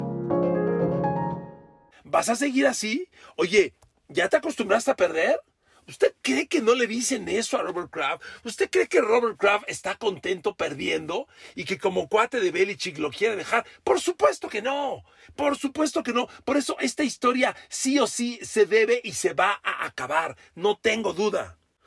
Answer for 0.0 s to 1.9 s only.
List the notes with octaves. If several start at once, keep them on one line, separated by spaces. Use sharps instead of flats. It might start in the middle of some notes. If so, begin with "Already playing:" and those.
Already playing: C#2 C#3 F3 A#3
A#1 G#2 F3 G#3 C#5
C5
G#4
A#4
F1 D#2 C#3 F3 C5
C#5
G#5
A#5